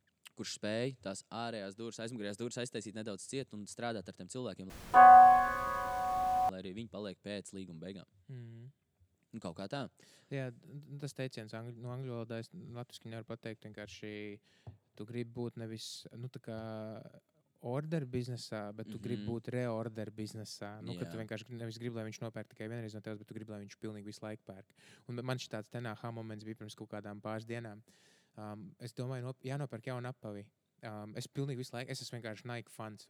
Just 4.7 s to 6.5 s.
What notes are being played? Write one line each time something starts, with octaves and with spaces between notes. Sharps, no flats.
B3 C5 C#5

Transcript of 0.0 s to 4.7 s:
kurš spēj tās ārējās durvis, aizmugurējās durvis aiztaisīt nedaudz ciet un strādāt ar tiem cilvēkiem,